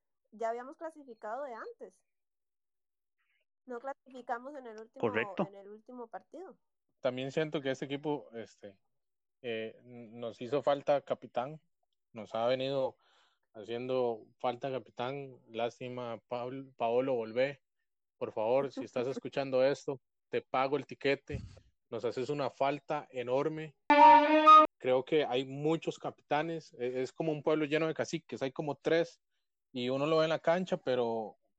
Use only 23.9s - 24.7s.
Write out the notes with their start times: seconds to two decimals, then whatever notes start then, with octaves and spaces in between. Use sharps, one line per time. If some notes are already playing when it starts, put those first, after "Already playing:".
Already playing: D4
24.00 A#5
24.29 D#4
24.46 D#6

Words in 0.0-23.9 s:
ya habíamos clasificado de antes. No clasificamos en el último Correcto. en el último partido. También siento que este equipo este eh, nos hizo falta capitán, nos ha venido haciendo falta capitán. Lástima, Pablo, Paolo, volvé. Por favor, si estás escuchando esto, te pago el tiquete. Nos haces una falta enorme.